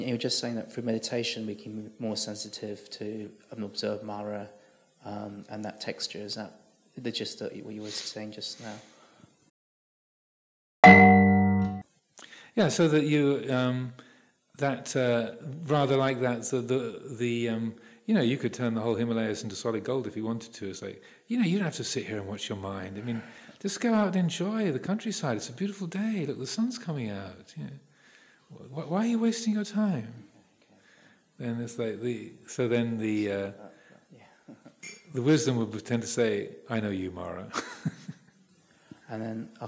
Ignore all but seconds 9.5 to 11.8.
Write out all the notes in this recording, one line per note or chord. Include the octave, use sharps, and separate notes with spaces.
G2 A#4 F#5 B6